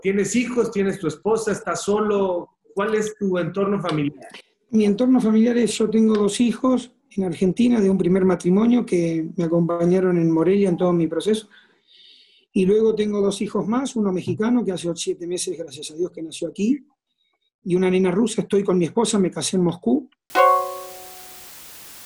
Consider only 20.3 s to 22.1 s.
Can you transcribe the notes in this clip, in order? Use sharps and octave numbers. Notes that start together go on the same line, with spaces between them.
F#4 C5 C#5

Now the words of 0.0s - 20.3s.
¿Tienes hijos? ¿Tienes tu esposa? ¿Estás solo? ¿Cuál es tu entorno familiar? Mi entorno familiar es, yo tengo dos hijos en Argentina de un primer matrimonio que me acompañaron en Morelia en todo mi proceso. Y luego tengo dos hijos más, uno mexicano que hace siete meses, gracias a Dios, que nació aquí, y una nena rusa. Estoy con mi esposa, me casé en Moscú